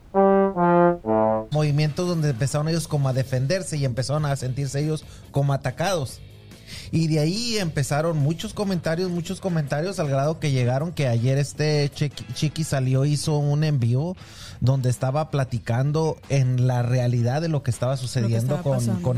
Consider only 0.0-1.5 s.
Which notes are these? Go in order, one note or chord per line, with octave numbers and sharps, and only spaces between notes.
G3
F3
A2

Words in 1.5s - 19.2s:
Movimientos donde empezaron ellos como a defenderse y empezaron a sentirse ellos como atacados. Y de ahí empezaron muchos comentarios, muchos comentarios al grado que llegaron que ayer este Chiqui, Chiqui salió, hizo un envío donde estaba platicando en la realidad de lo que estaba sucediendo estaba con, pasando, con